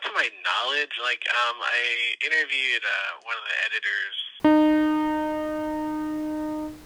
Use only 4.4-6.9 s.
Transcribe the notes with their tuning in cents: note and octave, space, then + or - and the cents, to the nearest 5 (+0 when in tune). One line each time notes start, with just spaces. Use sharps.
D#4 -25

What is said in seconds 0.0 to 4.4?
to my knowledge. Like, um, I interviewed uh, one of the editors,